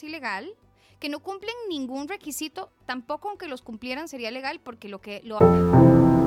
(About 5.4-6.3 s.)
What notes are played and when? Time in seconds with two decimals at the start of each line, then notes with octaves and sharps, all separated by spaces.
5.41 F2 A4
5.73 C3 E3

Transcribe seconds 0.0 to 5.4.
ilegal, que no cumplen ningún requisito, tampoco aunque los cumplieran sería legal, porque lo que lo